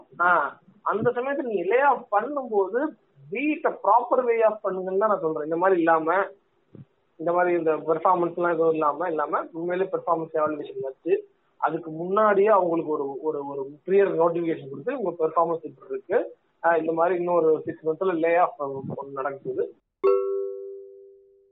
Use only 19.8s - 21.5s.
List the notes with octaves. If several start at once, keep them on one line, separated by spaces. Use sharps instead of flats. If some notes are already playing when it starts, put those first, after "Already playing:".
G4 B4